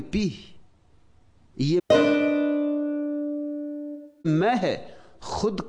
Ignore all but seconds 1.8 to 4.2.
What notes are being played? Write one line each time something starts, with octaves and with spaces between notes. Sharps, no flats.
D4 B4 C5 D#5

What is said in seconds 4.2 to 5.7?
मैं है, खुद